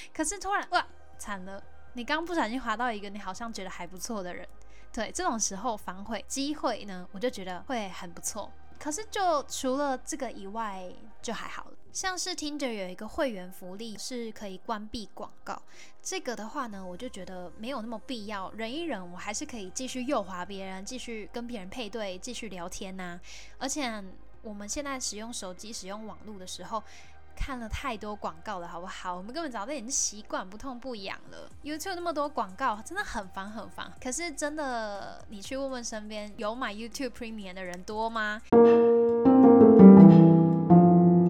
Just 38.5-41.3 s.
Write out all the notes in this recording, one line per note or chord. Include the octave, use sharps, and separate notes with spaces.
A#3
C4
A#3
A3
G3
E3
F3